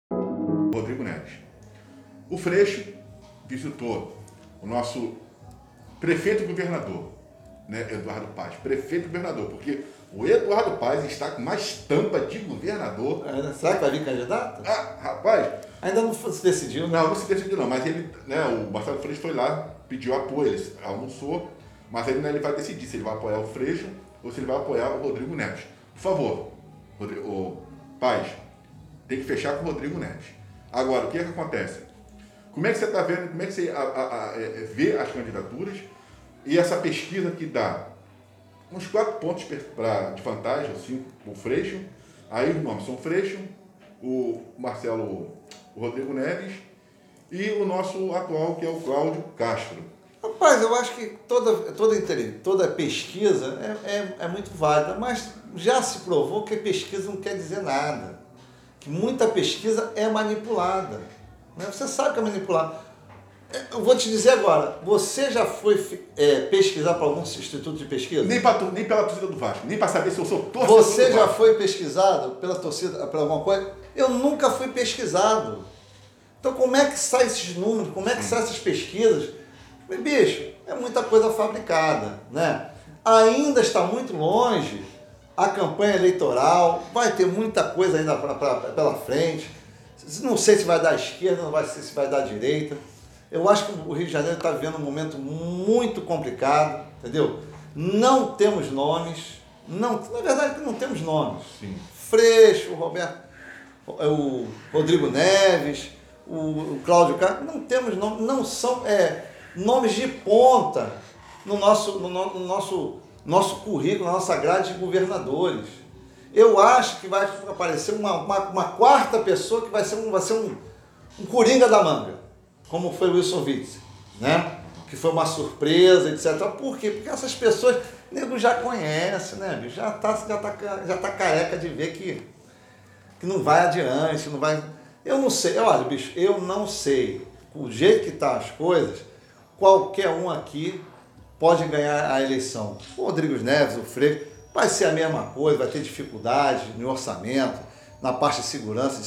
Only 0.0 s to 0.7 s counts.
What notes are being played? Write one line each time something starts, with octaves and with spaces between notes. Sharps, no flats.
F#3 B3 E4 G#4
G#2
E3 G#3 D#4